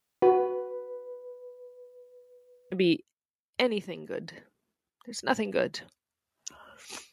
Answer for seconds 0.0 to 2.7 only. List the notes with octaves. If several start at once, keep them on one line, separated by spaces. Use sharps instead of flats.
F#4 B4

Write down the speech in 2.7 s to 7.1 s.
to be anything good. There's nothing good.